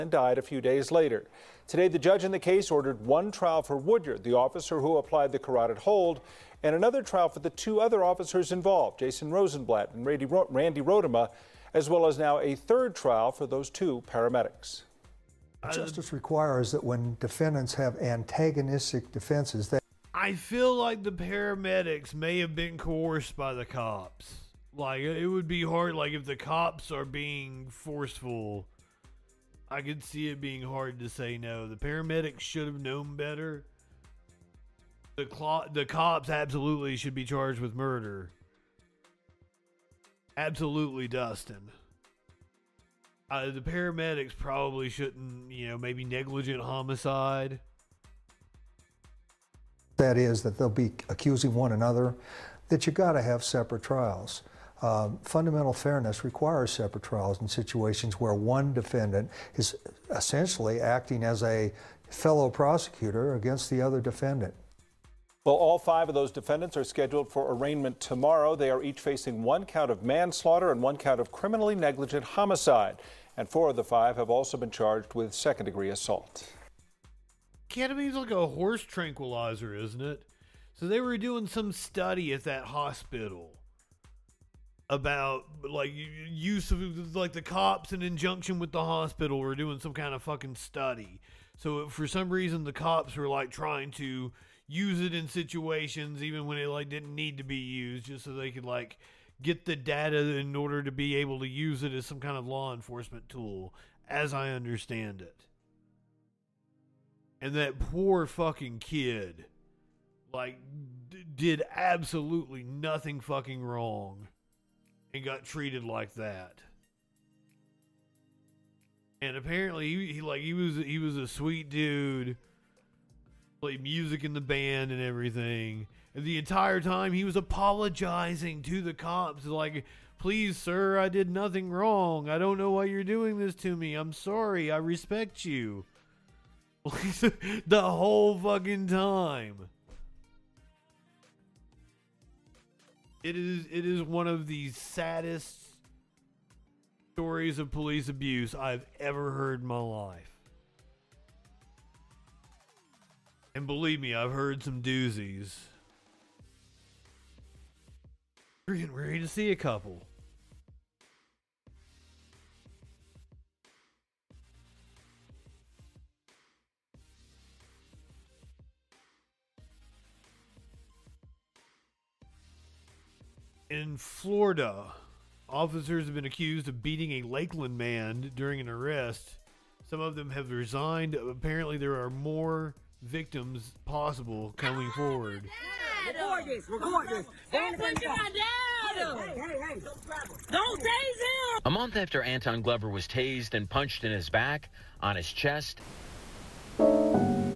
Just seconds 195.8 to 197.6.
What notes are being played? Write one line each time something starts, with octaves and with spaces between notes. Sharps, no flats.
A3 D4 D#4 C#5 D#5 E5
G1 G#2 A#3 G4 F#5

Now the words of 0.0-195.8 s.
then died a few days later. Today, the judge in the case ordered one trial for Woodyard, the officer who applied the carotid hold, and another trial for the two other officers involved, Jason Rosenblatt and Randy, Ro- Randy as well as now a third trial for those two paramedics. Justice requires that when defendants have antagonistic defenses, they I feel like the paramedics may have been coerced by the cops. Like it would be hard. Like if the cops are being forceful, I could see it being hard to say no. The paramedics should have known better. The clo- the cops absolutely should be charged with murder. Absolutely, Dustin. Uh, the paramedics probably shouldn't, you know, maybe negligent homicide. that is that they'll be accusing one another, that you got to have separate trials. Um, fundamental fairness requires separate trials in situations where one defendant is essentially acting as a fellow prosecutor against the other defendant. Well, all five of those defendants are scheduled for arraignment tomorrow. They are each facing one count of manslaughter and one count of criminally negligent homicide. And four of the five have also been charged with second degree assault. Ketamine's like a horse tranquilizer, isn't it? So they were doing some study at that hospital about like use of like the cops in injunction with the hospital were doing some kind of fucking study. So for some reason the cops were like trying to use it in situations even when it like didn't need to be used just so they could like get the data in order to be able to use it as some kind of law enforcement tool as I understand it. And that poor fucking kid, like, d- did absolutely nothing fucking wrong and got treated like that. And apparently, he, he like he was he was a sweet dude, played music in the band and everything. And the entire time, he was apologizing to the cops, like, "Please, sir, I did nothing wrong. I don't know why you're doing this to me. I'm sorry. I respect you." the whole fucking time. It is it is one of the saddest stories of police abuse I've ever heard in my life. And believe me, I've heard some doozies. We're getting ready to see a couple. In Florida, officers have been accused of beating a Lakeland man during an arrest. Some of them have resigned. Apparently, there are more victims possible coming forward. Record this. Record this. Don't put your down. Hey, hey, hey. Don't tase him. A month after Anton Glover was tased and punched in his back, on his chest